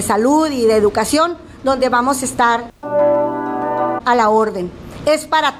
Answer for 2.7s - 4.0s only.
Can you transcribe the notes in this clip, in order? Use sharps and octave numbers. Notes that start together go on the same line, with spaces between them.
B2 G3 D4
B3 E4
D4
B2 A3 B3
D4
B3 E4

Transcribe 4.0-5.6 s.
a la orden es para